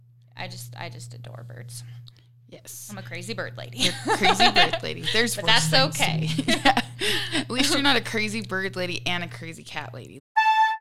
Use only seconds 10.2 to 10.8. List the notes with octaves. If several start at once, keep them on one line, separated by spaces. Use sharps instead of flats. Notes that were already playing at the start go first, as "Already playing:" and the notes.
A5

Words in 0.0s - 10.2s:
i just i just adore birds Yes. I'm a crazy bird lady. You're crazy bird lady. There's but that's okay. yeah. At least you're not a crazy bird lady and a crazy cat lady.